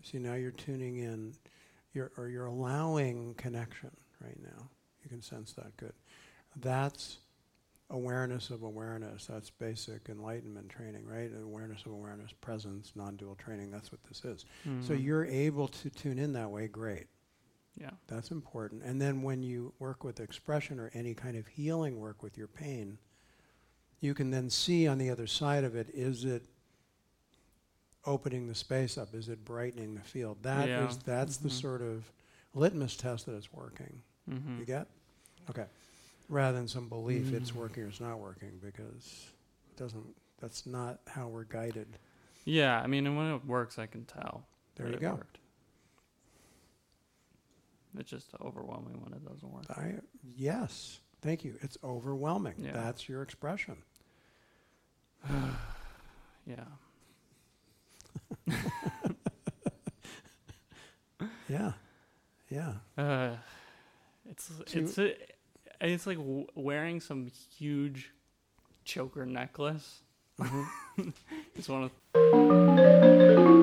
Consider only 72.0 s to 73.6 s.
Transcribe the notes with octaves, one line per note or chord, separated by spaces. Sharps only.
E3 A#4
A#3 D4
F3
C4
C5
F3 D5
A#3 D4 C5
F3 C5
A4
C4 F4
E4